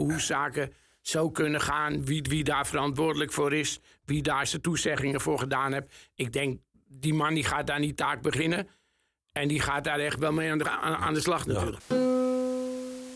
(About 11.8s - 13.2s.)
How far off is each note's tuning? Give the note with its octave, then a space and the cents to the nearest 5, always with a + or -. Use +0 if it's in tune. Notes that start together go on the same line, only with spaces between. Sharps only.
C4 -45